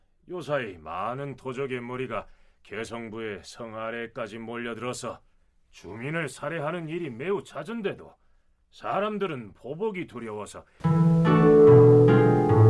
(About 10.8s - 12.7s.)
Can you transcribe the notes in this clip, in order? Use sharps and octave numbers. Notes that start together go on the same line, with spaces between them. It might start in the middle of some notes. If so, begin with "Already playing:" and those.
E3
A3 D4 F#4 A4
B2
G#3 C4 F4
A2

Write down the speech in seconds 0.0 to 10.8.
요사이 많은 도적의 무리가 개성부의 성 아래까지 몰려들어서 주민을 살해하는 일이 매우 잦은데도 사람들은 보복이 두려워서